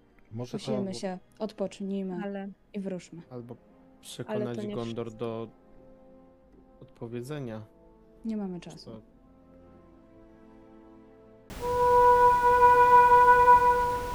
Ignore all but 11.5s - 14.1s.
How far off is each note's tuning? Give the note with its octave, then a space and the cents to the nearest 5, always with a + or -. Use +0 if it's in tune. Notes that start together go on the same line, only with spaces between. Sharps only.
B4 -15